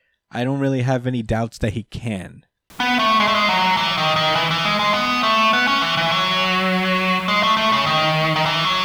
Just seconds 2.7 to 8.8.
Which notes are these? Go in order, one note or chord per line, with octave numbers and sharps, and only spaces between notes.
B3
A3
G#3
A3
G#3
F#3
E3
D#3
D#3
E3
E3
G#3
G#3
B3
A3
B3
C#4
E3
E3
F#3
G#3
A3
A3
C#3
D#3
D#3
E3
F#3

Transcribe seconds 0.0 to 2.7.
I don't really have any doubts that he can.